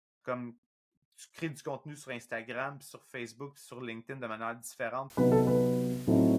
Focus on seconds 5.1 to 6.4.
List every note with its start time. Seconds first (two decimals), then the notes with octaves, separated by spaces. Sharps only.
5.17 C3 F#3 B3 D#4 B4
5.32 A4
5.47 B4
6.07 A2 F#3 A3 C4 D#4